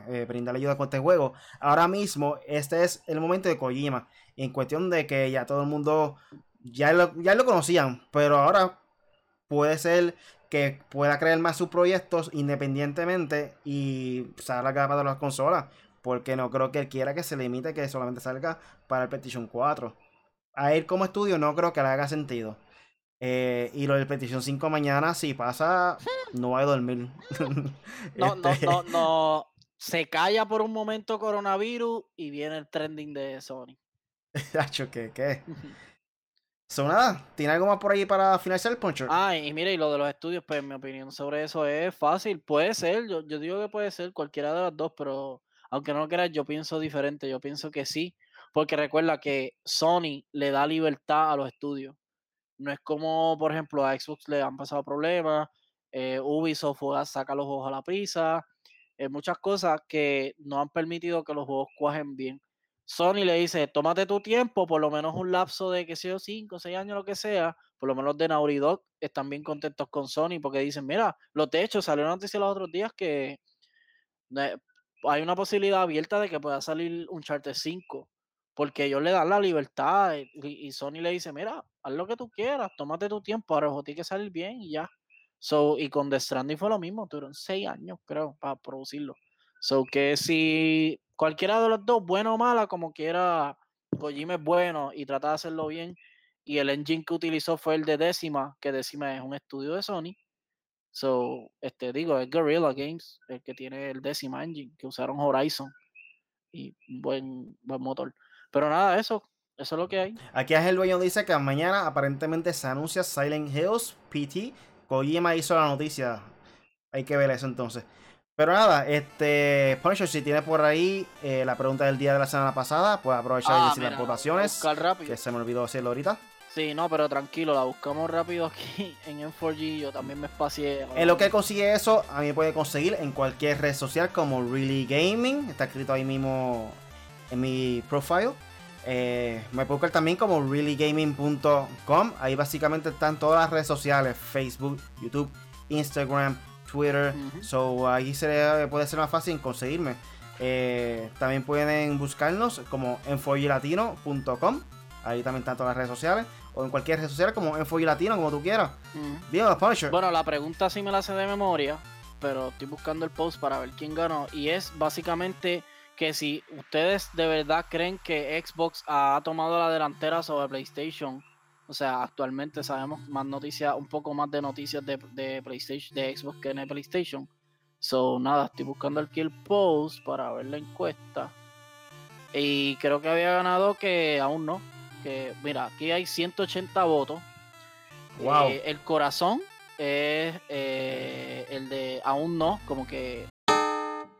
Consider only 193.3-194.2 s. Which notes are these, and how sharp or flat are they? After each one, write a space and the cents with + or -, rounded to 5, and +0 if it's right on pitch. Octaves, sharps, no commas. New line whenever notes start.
D#4 -45 A4 -45 G5 -35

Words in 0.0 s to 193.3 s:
eh, brindarle ayuda con este juego. Ahora mismo este es el momento de Kojima. En cuestión de que ya todo el mundo ya lo, ya lo conocían, pero ahora puede ser que pueda crear más sus proyectos independientemente y salga de las consolas. Porque no creo que él quiera que se limite que solamente salga para el PlayStation 4. A él como estudio no creo que le haga sentido. Eh, y lo del PlayStation 5 mañana, si pasa, no va a dormir. no, no, este no, no. Se calla por un momento coronavirus y viene el trending de Sony. ¿qué? ¿Qué? So, nada, ¿tiene algo más por ahí para finalizar el Puncher? Ah, y mire, y lo de los estudios, pues mi opinión sobre eso es fácil. Puede ser, yo, yo digo que puede ser cualquiera de las dos, pero aunque no lo creas, yo pienso diferente. Yo pienso que sí, porque recuerda que Sony le da libertad a los estudios. No es como, por ejemplo, a Xbox le han pasado problemas, eh, Ubisoft saca los juegos a la prisa, eh, muchas cosas que no han permitido que los juegos cuajen bien. Sony le dice, tómate tu tiempo, por lo menos un lapso de, que sea, yo, 5, 6 años, lo que sea, por lo menos de Naughty Dog están bien contentos con Sony porque dicen, mira, los techos, salió una noticia los otros días que eh, hay una posibilidad abierta de que pueda salir un Charter 5, porque ellos le dan la libertad y, Sony le dice, mira, haz lo que tú quieras, tómate tu tiempo, ahora tiene que salir bien y ya. So, y con The Stranding fue lo mismo, tuvieron 6 años, creo, para producirlo. So, que si cualquiera de los dos, bueno o mala, como quiera, Kojima es bueno y trata de hacerlo bien. Y el engine que utilizó fue el de Décima, que Décima es un estudio de Sony. So, este, digo, es Guerrilla Games, el que tiene el Décima engine, que usaron Horizon. Y buen, buen motor. Pero nada, eso, eso es lo que hay. Aquí el dueño dice que mañana aparentemente se anuncia Silent Hills PT. Kojima hizo la noticia. Hay que ver eso entonces. Pero nada, este Punisher, si tiene por ahí eh, la pregunta del día de la semana pasada, pues aprovechar y ah, decir las votaciones. Que se me olvidó decirlo ahorita. Sí, no, pero tranquilo, la buscamos rápido aquí en M4G. Yo también me espacié. En lo que consigue eso, a mí me puede conseguir en cualquier red social como Really Gaming. Está escrito ahí mismo en mi profile. Eh, me puede buscar también como reallygaming.com. Ahí básicamente están todas las redes sociales: Facebook, YouTube, Instagram, Twitter. So ahí se puede ser más fácil conseguirme. Eh, también pueden buscarnos como enfoylatino.com. Ahí también están todas las redes sociales. O en cualquier red social como Enfoylatino, como tú quieras. Bueno, la pregunta sí me la sé de memoria. Pero estoy buscando el post para ver quién ganó. Y es básicamente que si ustedes de verdad creen que Xbox ha tomado la delantera sobre PlayStation o sea, actualmente sabemos más noticias, un poco más de noticias de, PlayStation, de Xbox que en PlayStation. So, nada, estoy buscando aquí el post para ver la encuesta. Y creo que había ganado que aún no. Que, mira, aquí hay 180 votos. Wow. Eh, el corazón es eh, el de aún no, como que